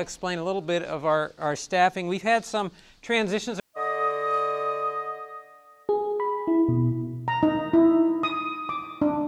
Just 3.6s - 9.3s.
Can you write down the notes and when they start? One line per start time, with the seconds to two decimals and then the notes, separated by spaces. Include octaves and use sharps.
3.76 D3 D#5 D#6
5.89 G#4
6.20 B5
6.47 E4
6.69 B2
7.28 A#5
7.43 D#4
7.73 E4
8.23 D#6
8.69 D6
9.02 D4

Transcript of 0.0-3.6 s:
explain a little bit of our, our staffing. We've had some transitions